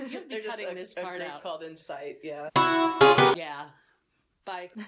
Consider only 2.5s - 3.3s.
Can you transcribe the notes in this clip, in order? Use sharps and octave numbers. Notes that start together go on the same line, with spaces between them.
E4 F#4
C#4 F4 G#4
B3 G4 A#4 B4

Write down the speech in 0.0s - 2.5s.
You'd be cutting a, this part out. called Incite, yeah.